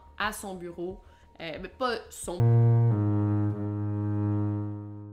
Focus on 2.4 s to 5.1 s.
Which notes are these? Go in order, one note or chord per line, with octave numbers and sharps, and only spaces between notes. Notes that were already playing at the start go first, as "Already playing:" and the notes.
Already playing: A#2
G#2
G#2